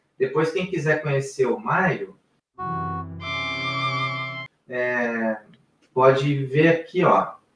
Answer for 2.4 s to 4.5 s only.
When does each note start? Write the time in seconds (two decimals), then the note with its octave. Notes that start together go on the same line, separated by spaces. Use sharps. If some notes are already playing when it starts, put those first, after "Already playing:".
2.58 F#2 C3 E3 F#4
3.23 C3 E3 C#4 E5 C6 D6